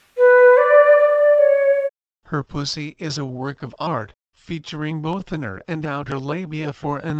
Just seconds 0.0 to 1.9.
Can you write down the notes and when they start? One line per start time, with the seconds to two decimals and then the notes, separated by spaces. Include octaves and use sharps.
0.17 B4
0.57 D5
0.97 D5
1.38 C#5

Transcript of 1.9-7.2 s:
Her pussy is a work of art, featuring both inner and outer labia for an